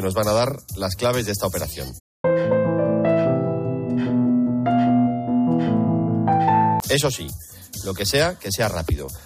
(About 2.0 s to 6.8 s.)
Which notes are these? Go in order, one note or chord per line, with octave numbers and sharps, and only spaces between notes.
E3 C5
A2
C5
E3
D5
A2
E3 E5
C3
E3
C3
B2
B2
B2
B2
B2 F5
B2
B2
B2
E3
A2
E3
A2
E3 G5
A2 A5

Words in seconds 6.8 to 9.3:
Eso sí, lo que sea, que sea rápido,